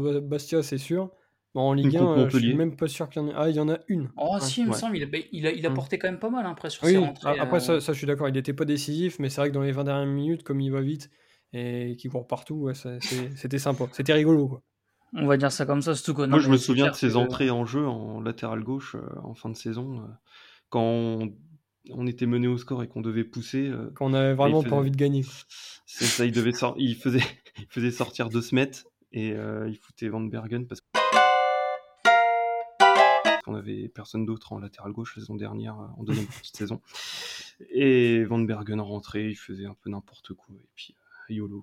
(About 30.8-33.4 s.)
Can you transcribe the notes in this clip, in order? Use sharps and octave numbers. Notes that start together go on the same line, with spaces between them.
B4 C5 D#5 C6
C5 D5 F#5
A#4 F5
G4 B4 F5 B5
C5 D5 E5 G#5
E4 D#5 A#5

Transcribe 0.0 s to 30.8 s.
Bastia, c'est sûr en Ligue 1, euh, je suis même pas sûr qu'il y en ait. Ah, il y en a une. Oh, si, il me semble, il a, il a, il a mm. porté quand même pas mal après sur ses rentrées. Après, ça, euh. ça, je suis d'accord, il n'était pas décisif, mais c'est vrai que dans les 20 dernières minutes, comme il va vite et qu'il court partout, c'était sympa. C'était rigolo, quoi. On va dire ça comme ça, surtout Moi, je me souviens de ses entrées en jeu en latéral gauche euh, en fin de saison, quand on, était mené au score et qu'on devait pousser. quand on avait vraiment pas envie de gagner. C'est ça, il, devait il, faisait, il faisait sortir De Smet et euh, il foutait Van Bergen parce